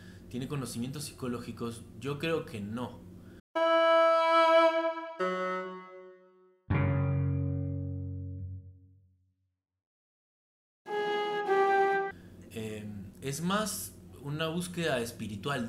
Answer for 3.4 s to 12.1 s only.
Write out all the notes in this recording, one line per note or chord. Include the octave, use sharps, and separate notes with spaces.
E4
F#3
F#2 C#3
G#4
G4